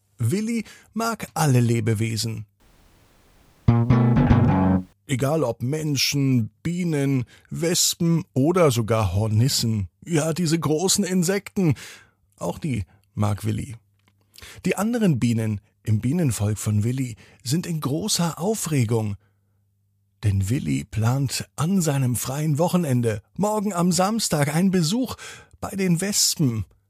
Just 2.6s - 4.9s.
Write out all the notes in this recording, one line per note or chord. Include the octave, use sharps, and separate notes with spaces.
A#2
B2 A3
F1 D3 B3
G2 B2 D3 A#3
C#2 F#2